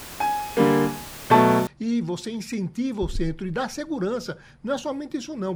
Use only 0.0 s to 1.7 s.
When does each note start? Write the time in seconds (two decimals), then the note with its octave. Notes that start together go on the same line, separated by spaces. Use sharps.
0.20 G#5
0.57 D3 G3 A#3
1.30 B2 F#3 A3 A5